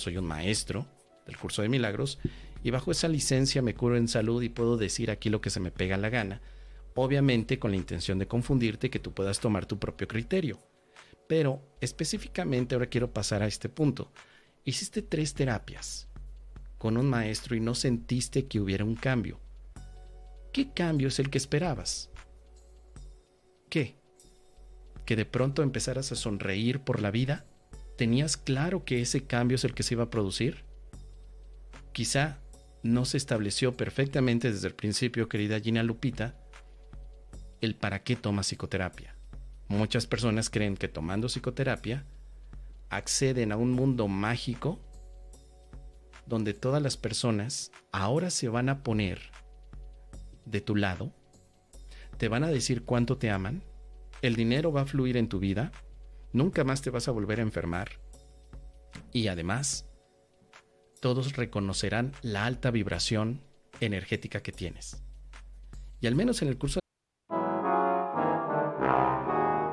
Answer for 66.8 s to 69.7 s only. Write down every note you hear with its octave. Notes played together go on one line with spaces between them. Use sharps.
A2 E3 F#3 G#3 B3 E4
F#3 C#4 F4 F#4 G#4
G2 D#3 E3 A#3 C4
D3 D#3 G3 A3 D4
C2 C#3
G#1 D#2 A#2 F#4 G#4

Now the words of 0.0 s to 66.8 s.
soy un maestro del curso de milagros y bajo esa licencia me curo en salud y puedo decir aquí lo que se me pega la gana, obviamente con la intención de confundirte que tú puedas tomar tu propio criterio. Pero específicamente ahora quiero pasar a este punto. Hiciste tres terapias con un maestro y no sentiste que hubiera un cambio. ¿Qué cambio es el que esperabas? ¿Qué? ¿Que de pronto empezaras a sonreír por la vida? ¿Tenías claro que ese cambio es el que se iba a producir? Quizá no se estableció perfectamente desde el principio, querida Gina Lupita, el para qué tomas psicoterapia. Muchas personas creen que tomando psicoterapia acceden a un mundo mágico donde todas las personas ahora se van a poner de tu lado, te van a decir cuánto te aman, el dinero va a fluir en tu vida, nunca más te vas a volver a enfermar y además todos reconocerán la alta vibración energética que tienes. Y al menos en el curso